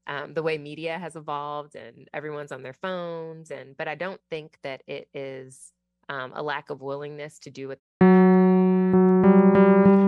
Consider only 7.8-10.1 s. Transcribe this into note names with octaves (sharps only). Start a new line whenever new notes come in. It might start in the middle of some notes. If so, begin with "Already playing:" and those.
F#3
F#3
G3
G3
G3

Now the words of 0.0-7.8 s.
um, the way media has evolved and everyone's on their phones and but I don't think that it is um, a lack of willingness to do what